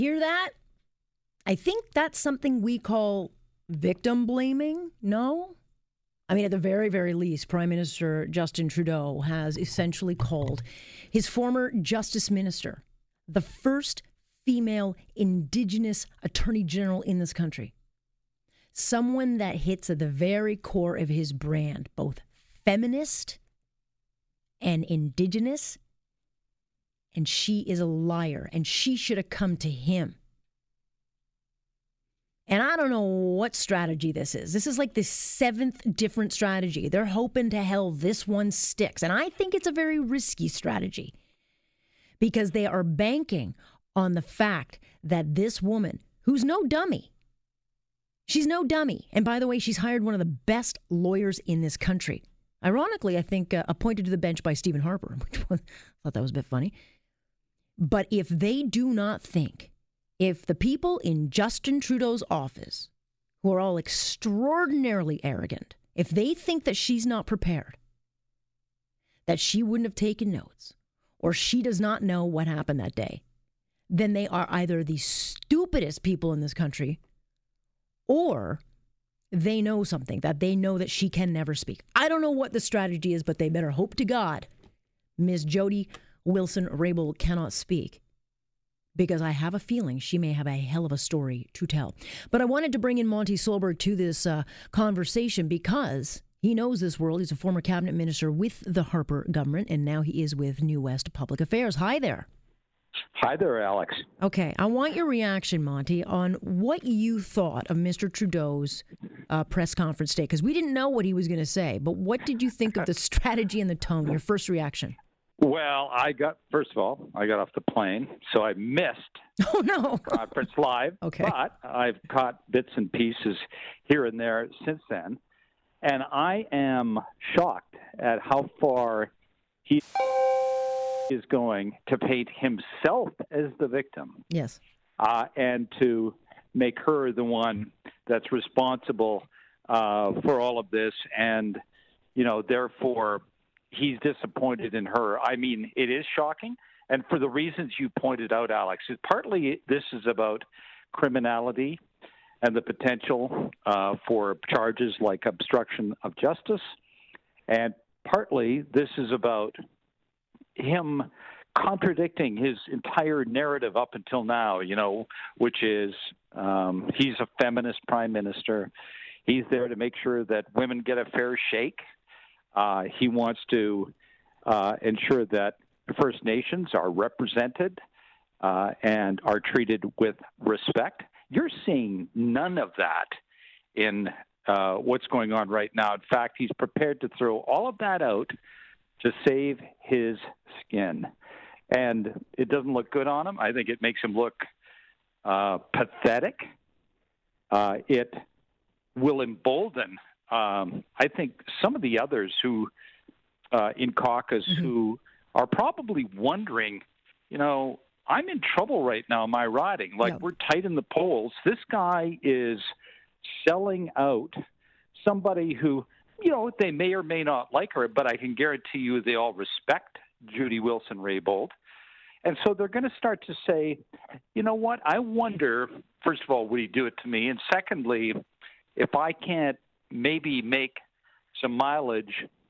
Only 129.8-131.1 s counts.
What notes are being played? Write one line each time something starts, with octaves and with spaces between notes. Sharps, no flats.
C5 G5